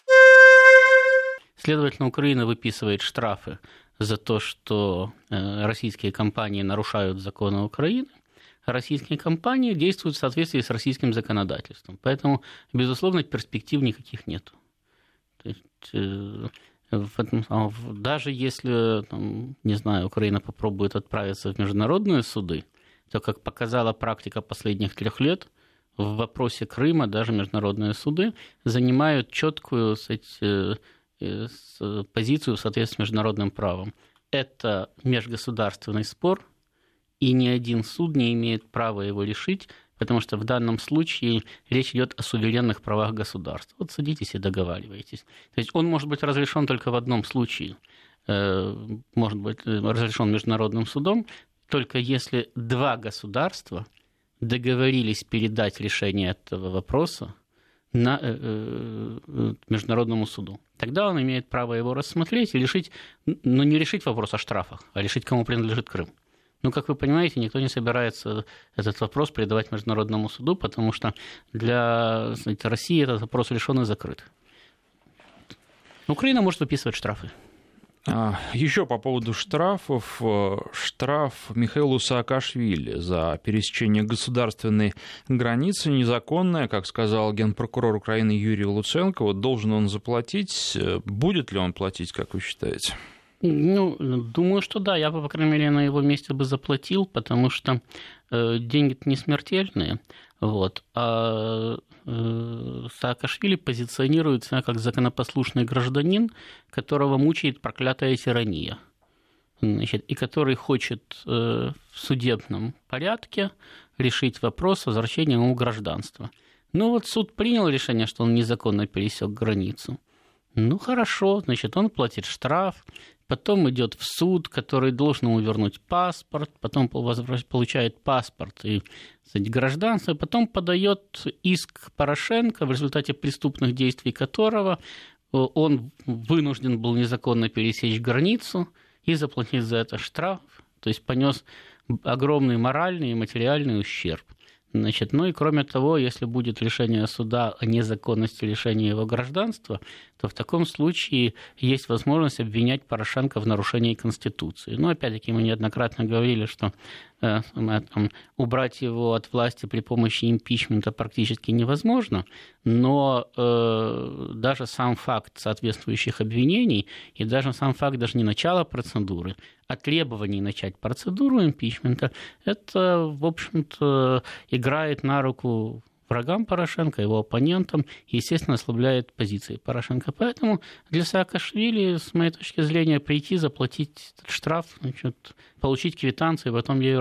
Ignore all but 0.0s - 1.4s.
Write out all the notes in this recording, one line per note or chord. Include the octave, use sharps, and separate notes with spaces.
C5